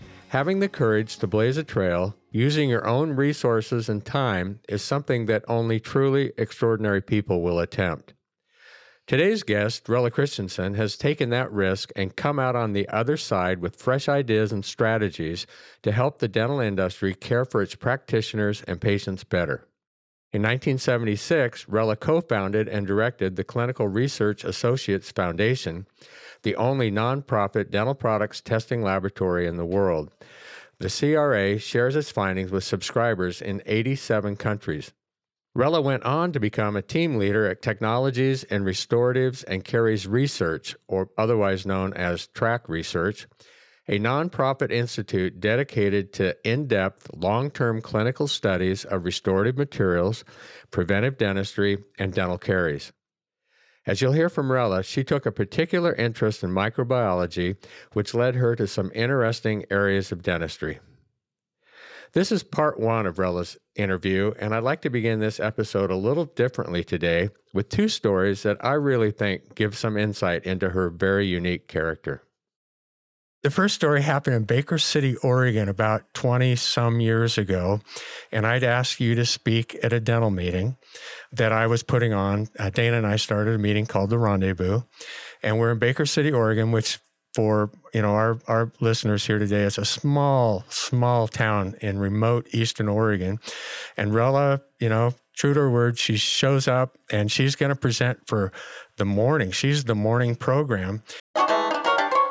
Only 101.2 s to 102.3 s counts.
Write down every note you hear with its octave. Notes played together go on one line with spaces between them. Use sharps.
D4 F#4 G#4 D#5
E3 G#3 A3
D4 D#4
F#3 A#4 C#5
D4 G4 A5
C5 C#5